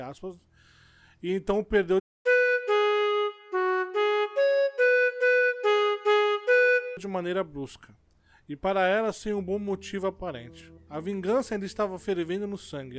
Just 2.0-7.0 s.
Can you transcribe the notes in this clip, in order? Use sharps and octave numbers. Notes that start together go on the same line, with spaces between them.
B4
G#4
F#4
G#4
C#5
B4
B4
G#4
G#4
B4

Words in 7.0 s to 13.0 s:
de maneira brusca. E para ela, sem um bom motivo aparente. A vingança ainda estava fervendo no sangue,